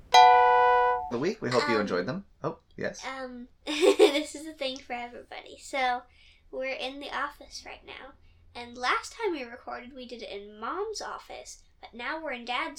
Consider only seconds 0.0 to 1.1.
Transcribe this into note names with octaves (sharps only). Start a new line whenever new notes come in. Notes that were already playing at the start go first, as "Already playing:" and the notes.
B4 F#5 A5